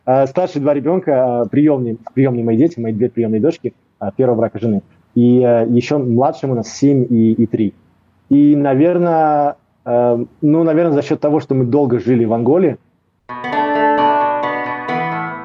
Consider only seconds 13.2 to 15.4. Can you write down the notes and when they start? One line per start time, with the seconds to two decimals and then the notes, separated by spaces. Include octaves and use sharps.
13.29 B2
13.44 B3
13.52 A3 D4
13.75 A3
13.98 B2 D4
14.20 B2
14.43 B2 B3
14.66 B2
14.88 E3 B3
15.12 A2